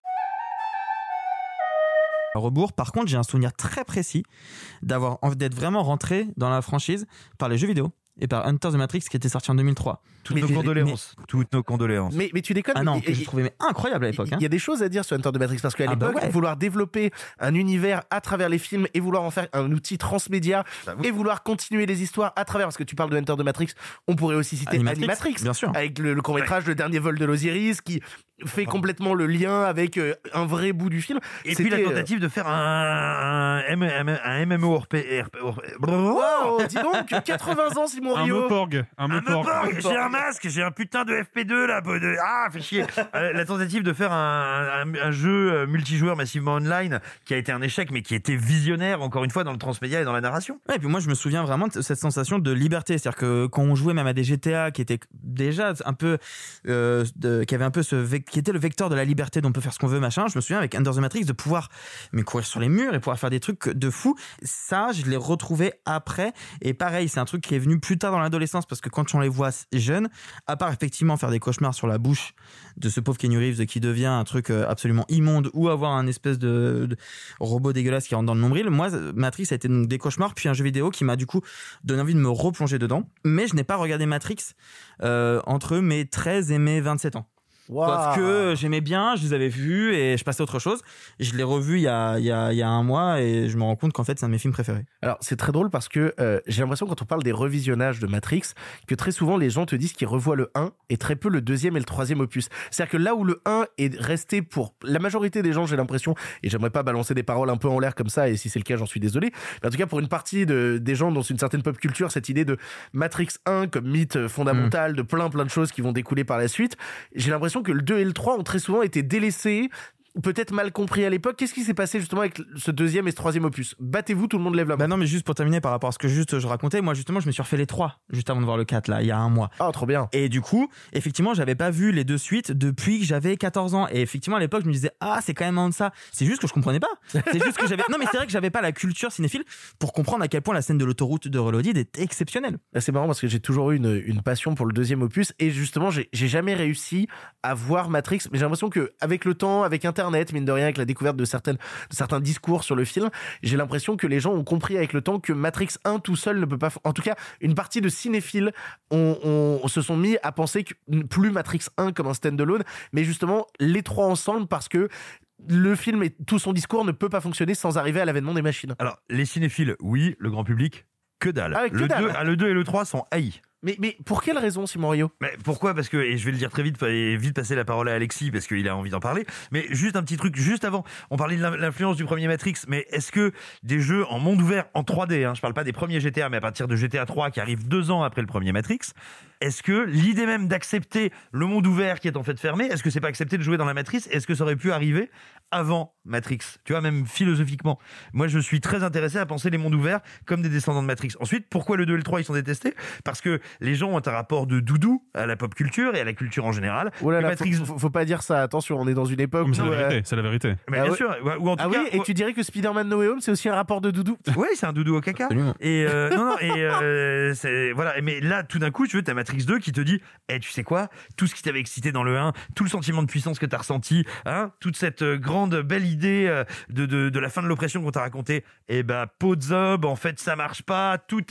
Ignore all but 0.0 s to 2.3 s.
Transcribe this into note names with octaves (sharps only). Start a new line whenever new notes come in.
F#5
A5
G5
A#5
G5
A5
G5
A5
F#5
G5
F#5
D#5
D#5